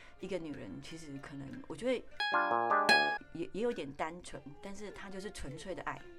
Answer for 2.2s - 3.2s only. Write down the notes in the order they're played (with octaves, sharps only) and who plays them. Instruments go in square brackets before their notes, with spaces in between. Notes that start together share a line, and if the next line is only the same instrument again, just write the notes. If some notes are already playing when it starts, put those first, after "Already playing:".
Already playing: [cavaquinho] G#5
[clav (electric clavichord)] G3 D4 F4
A#2
G#3 D4 G4
[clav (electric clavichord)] D2 [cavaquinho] G#5